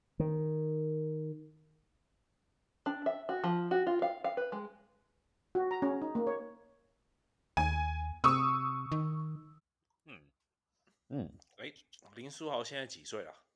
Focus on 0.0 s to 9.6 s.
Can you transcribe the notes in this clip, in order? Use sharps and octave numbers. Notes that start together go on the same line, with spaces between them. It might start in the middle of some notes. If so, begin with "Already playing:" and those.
D#3
D4
E5
F#4
F3
F#4
F4
F5
F5
B4
G#3
F#4
A#5
C#4
D#4
A#3
C#5
D#2 G#5
C3 C#6 D#6 E6
D#3